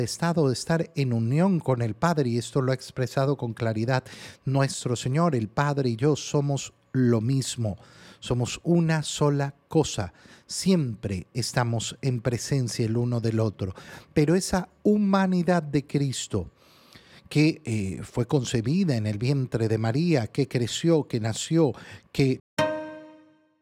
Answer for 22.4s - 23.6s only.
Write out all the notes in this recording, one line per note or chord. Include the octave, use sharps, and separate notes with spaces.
D#4 C5 D#5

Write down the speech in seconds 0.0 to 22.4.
estado de estar en unión con el Padre, y esto lo ha expresado con claridad nuestro Señor, el Padre y yo somos lo mismo, somos una sola cosa, siempre estamos en presencia el uno del otro, pero esa humanidad de Cristo, que eh, fue concebida en el vientre de María, que creció, que nació, que